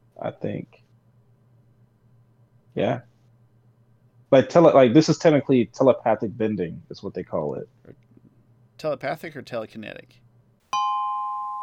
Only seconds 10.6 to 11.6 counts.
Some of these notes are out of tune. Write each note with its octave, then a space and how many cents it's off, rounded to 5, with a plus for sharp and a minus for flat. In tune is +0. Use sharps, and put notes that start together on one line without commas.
G#5 +0 C6 -5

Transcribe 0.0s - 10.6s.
I think. Yeah. But tele like this is technically telepathic bending, is what they call it. Telepathic or telekinetic?